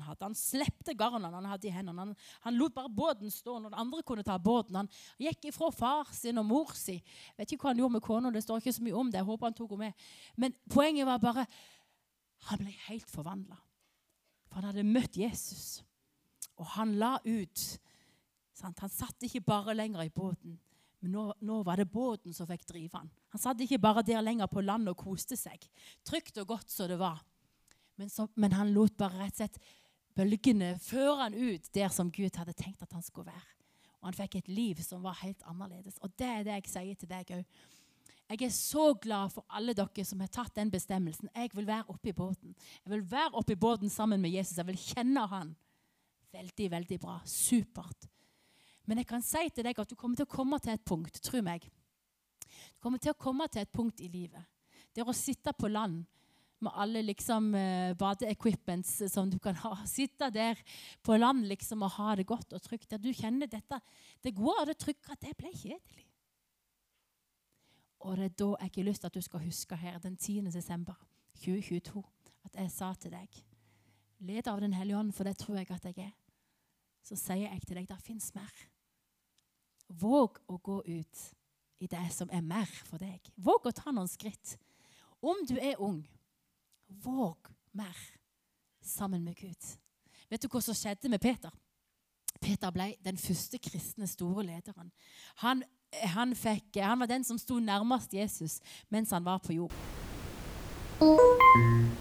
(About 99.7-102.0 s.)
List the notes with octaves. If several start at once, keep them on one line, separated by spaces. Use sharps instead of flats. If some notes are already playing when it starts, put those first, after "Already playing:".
D#4
B4
C6
A#2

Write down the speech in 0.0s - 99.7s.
hadde. Han slepte garnene han hadde i hendene. Han, han, lot bare båten stå når andre kunne ta båten. Han gikk ifra far sin og mor si. Vet ikke hva han gjorde med kona, det står ikke så mye om det. Jeg håper han tok henne med. Men poenget var bare Han ble helt forvandla. For han hadde møtt Jesus. Og han la ut. Sant? Han satt ikke bare lenger i båten, men nå, nå, var det båten som fikk drive han. Han satt ikke bare der lenger på land og koste seg. Trygt og godt som det var. Men, så, men han lot bare rett og slett bølgene føre han ut der som Gud hadde tenkt at han skulle være. Og han fikk et liv som var helt annerledes. Og det er det jeg sier til deg òg. Jeg er så glad for alle dere som har tatt den bestemmelsen. Jeg vil være oppe i båten. Jeg vil være oppe i båten sammen med Jesus. Jeg vil kjenne han. Veldig, veldig bra. Supert. Men jeg kan si til deg at du kommer til å komme til et punkt, tro meg. Du kommer til å komme til et punkt i livet. Det er å sitte på land med alle liksom uh, badeequipments som du kan ha. Sitte der på land liksom og ha det godt og trygt. Der du kjenner dette. Det går av det trykket at det ble kjedelig. Og det er da jeg har lyst til at du skal huske her den 10. desember 2022 at jeg sa til deg Led av Den hellige ånd, for det tror jeg at jeg er. Så sier jeg til deg det fins mer. Våg å gå ut i det som er mer for deg. Våg å ta noen skritt. Om du er ung, våg mer sammen med Gud. Vet du hva som skjedde med Peter? Peter ble den første kristne store lederen. Han han, fikk, han, var den som sto nærmest Jesus mens han var på jord.